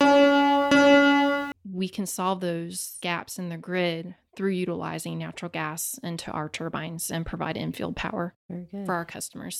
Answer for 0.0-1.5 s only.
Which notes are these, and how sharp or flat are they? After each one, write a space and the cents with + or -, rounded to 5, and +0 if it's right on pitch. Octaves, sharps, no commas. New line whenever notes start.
C#4 +30
C#4 +30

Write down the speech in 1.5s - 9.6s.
we can solve those gaps in the grid through utilizing natural gas into our turbines and provide infield power for our customers.